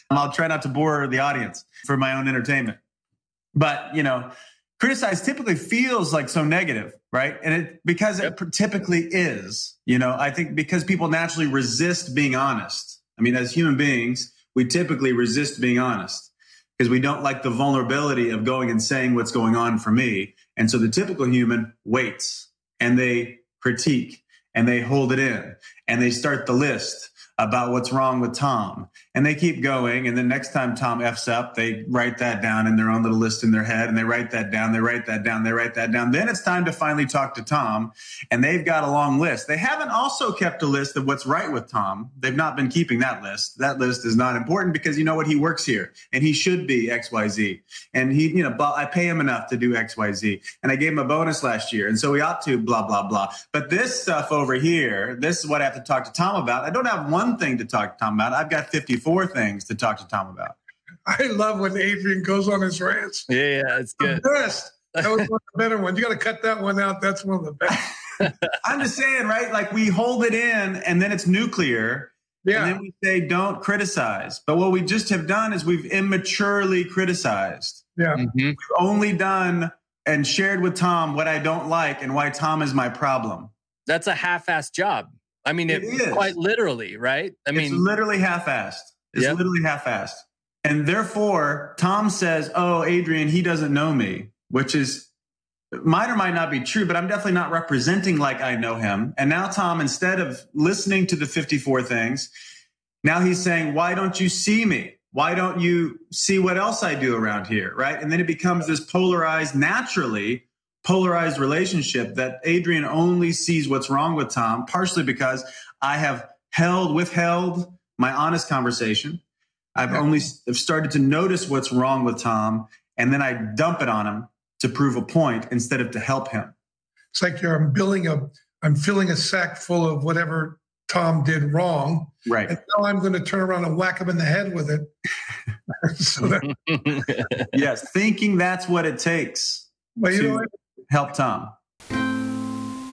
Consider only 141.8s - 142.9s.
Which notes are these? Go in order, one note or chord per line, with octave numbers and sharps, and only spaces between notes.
A2 C4 G5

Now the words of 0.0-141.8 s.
And I'll try not to bore the audience for my own entertainment. But you know, criticize typically feels like so negative, right? And it because yep. it typically is. You know, I think because people naturally resist being honest. I mean, as human beings, we typically resist being honest because we don't like the vulnerability of going and saying what's going on for me. And so the typical human waits and they critique and they hold it in and they start the list about what's wrong with Tom. And they keep going. And then next time Tom F's up, they write that down in their own little list in their head and they write that down, they write that down, they write that down. Then it's time to finally talk to Tom. And they've got a long list. They haven't also kept a list of what's right with Tom. They've not been keeping that list. That list is not important because you know what? He works here and he should be XYZ. And he, you know, I pay him enough to do XYZ. And I gave him a bonus last year. And so we ought to blah, blah, blah. But this stuff over here, this is what I have to talk to Tom about. I don't have one thing to talk to Tom about. I've got 54 things to talk to Tom about. I love when Adrian goes on his rants. Yeah, yeah, it's good. The best. That was one of the better ones. You got to cut that one out. That's one of the best. I'm just saying, right? Like we hold it in and then it's nuclear. Yeah. And then we say, don't criticize. But what we just have done is we've immaturely criticized. Yeah. Mm-hmm. We've only done and shared with Tom what I don't like and why Tom is my problem. That's a half assed job. I mean, it, it quite literally, right? I mean, literally half assed. It's yep. literally half assed. And therefore, Tom says, Oh, Adrian, he doesn't know me, which is might or might not be true, but I'm definitely not representing like I know him. And now Tom, instead of listening to the 54 things, now he's saying, why don't you see me? Why don't you see what else I do around here? Right. And then it becomes this polarized, naturally polarized relationship that Adrian only sees what's wrong with Tom, partially because I have held, withheld my honest conversation. I've only have started to notice what's wrong with Tom, and then I dump it on him to prove a point instead of to help him. It's like you're I'm billing a I'm filling a sack full of whatever Tom did wrong. Right. And now I'm going to turn around and whack him in the head with it. that, yes, thinking that's what it takes well, you to know, help Tom.